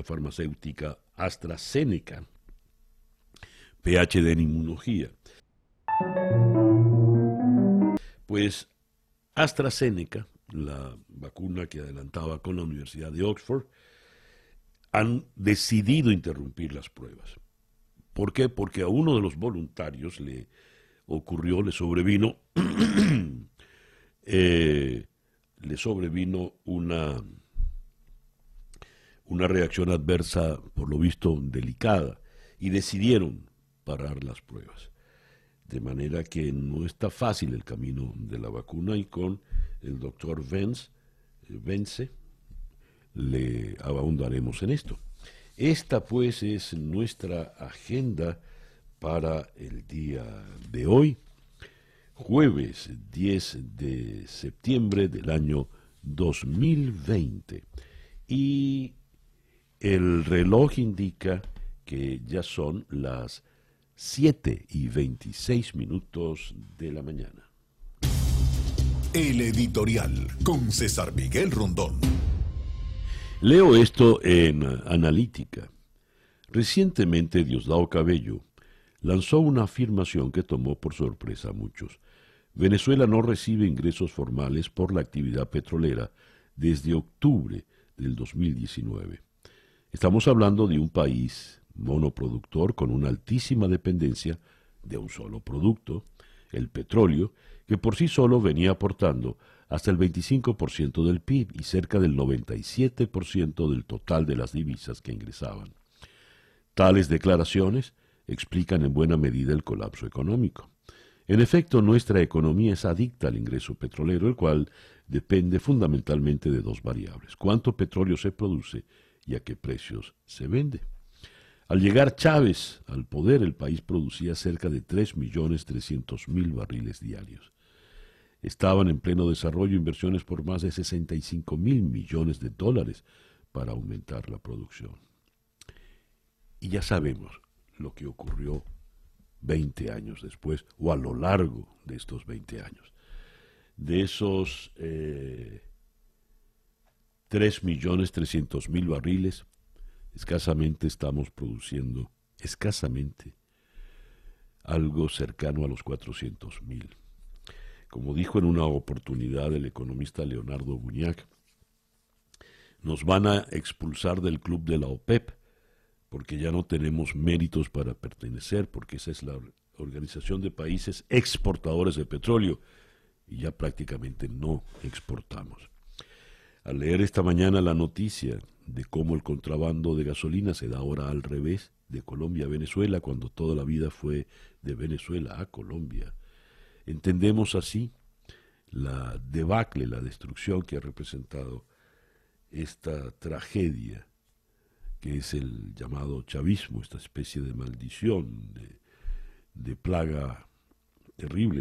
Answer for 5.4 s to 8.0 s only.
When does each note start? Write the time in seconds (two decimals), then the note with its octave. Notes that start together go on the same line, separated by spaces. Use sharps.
5.88 A5
6.01 F#3
6.16 C#5
6.30 A#2
6.55 E4
6.71 A#2
6.93 A#2
7.15 A#3
7.40 B3
7.57 G3
7.82 D#4